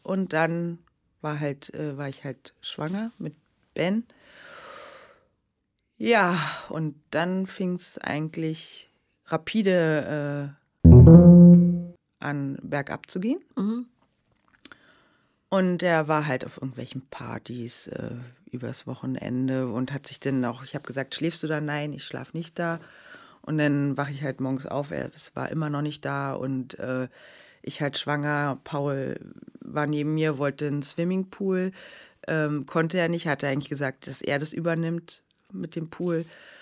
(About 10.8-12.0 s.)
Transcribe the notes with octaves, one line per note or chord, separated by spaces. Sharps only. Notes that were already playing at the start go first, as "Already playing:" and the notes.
E2
B2
E2
E3
F3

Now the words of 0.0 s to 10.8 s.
Und dann war halt, äh, war ich halt schwanger mit Ben. Ja, und dann fing es eigentlich rapide